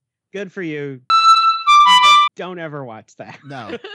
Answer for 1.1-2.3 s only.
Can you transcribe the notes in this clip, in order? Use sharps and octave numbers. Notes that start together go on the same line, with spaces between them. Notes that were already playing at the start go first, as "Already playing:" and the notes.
Already playing: E6
D6
B5
D6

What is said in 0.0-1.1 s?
good for you.